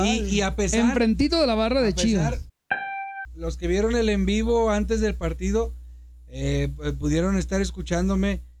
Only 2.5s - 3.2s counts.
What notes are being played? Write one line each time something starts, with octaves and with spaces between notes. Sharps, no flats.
G5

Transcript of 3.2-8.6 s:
los que vieron el en vivo antes del partido eh, pues, pudieron estar escuchándome